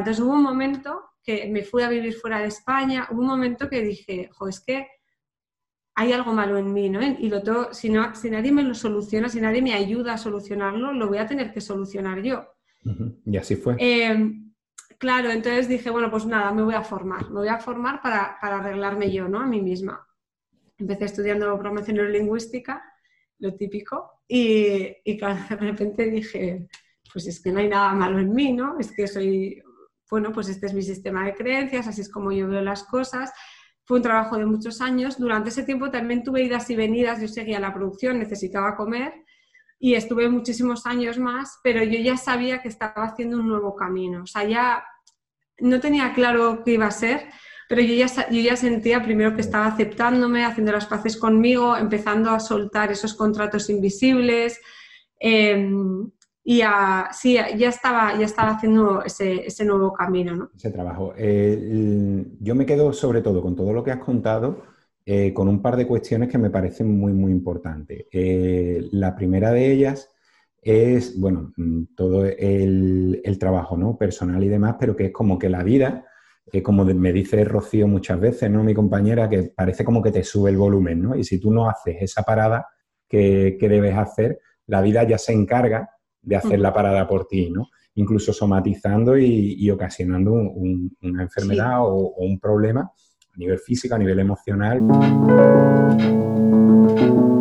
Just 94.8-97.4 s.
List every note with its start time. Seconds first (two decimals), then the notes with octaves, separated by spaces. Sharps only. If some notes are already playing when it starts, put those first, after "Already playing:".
Already playing: A2
94.89 C#3
95.06 C#3
95.22 A3
95.29 B4
95.38 A3 C#5
95.55 C#3
95.70 A3
95.88 A2
96.04 A3
96.20 A2
96.36 A3
96.52 A2
96.69 A3
96.84 A3
97.01 B2
97.17 B2